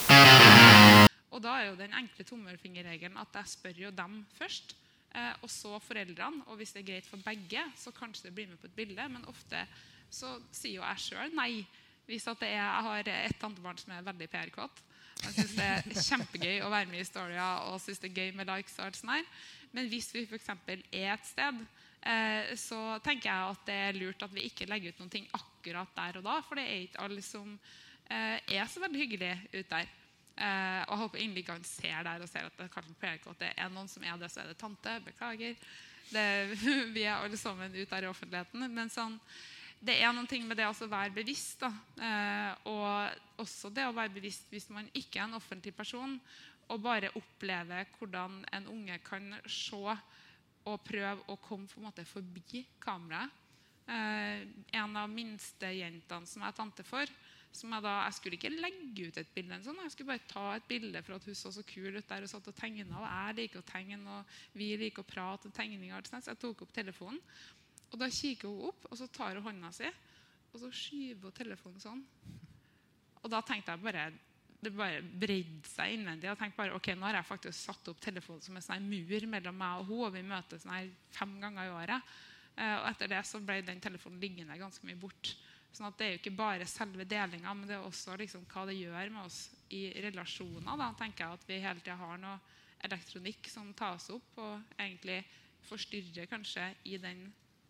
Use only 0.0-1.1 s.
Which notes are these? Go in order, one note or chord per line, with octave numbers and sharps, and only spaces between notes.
C#3
C3
A#2
G#2
A#2
G#2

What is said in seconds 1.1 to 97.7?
Og da er jo den enkle tommelfingerregelen at jeg spør jo dem først. Eh, og så foreldrene. Og hvis det er greit for begge, så kanskje det blir med på et bilde. Men ofte så sier jo jeg sjøl nei. Hvis at er, jeg har et tantebarn som er veldig PR-kåt. Jeg syns det er kjempegøy å være med i Storia og synes det er gøy med likes. og alt sånt her. Men hvis vi f.eks. er et sted, eh, så tenker jeg at det er lurt at vi ikke legger ut noen ting akkurat der og da. For det er ikke alle som eh, er så veldig hyggelige ute der. Uh, og jeg håper egentlig ikke han ser der og ser at det, at det er noen som er det, så er det tante. Beklager. Det, vi er alle sammen ute der i offentligheten. Men sånn, det er noen ting med det å være bevisst. Uh, og også det å være bevisst hvis man ikke er en offentlig person, og bare oppleve hvordan en unge kan se og prøve å komme på en måte forbi kameraet. Uh, en av minstejentene som jeg er tante for, som jeg da, jeg skulle ikke legge ut et bilde. Sånn. Jeg skulle bare ta et bilde for at hun så så kul ut der og satt og tegna. Og jeg liker å tegne, og vi liker å prate om tegninger. Så jeg tok opp telefonen. Og da kikker hun opp, og så tar hun hånda si, og så skyver hun telefonen sånn. Og da tenkte jeg bare det bare bredde seg innvendig. Jeg tenkte bare, ok, Nå har jeg faktisk satt opp telefonen som en sånn mur mellom meg og henne. Og vi møtes sånn fem ganger i året. Eh, og etter det så ble den telefonen liggende ganske mye bort. Sånn at Det er jo ikke bare selve delinga, men det er også liksom hva det gjør med oss i relasjoner. Da tenker jeg at vi hele tida har noe elektronikk som tas opp og egentlig forstyrrer kanskje i den